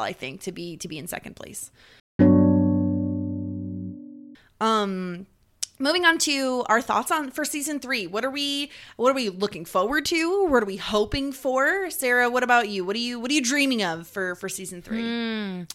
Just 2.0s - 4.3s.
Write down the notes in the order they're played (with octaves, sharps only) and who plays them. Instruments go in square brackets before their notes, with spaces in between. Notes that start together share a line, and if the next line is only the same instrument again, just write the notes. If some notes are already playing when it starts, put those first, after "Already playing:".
[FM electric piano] G2 F#3 [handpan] B3 D4 C#5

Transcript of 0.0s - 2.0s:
I think to be to be in second place.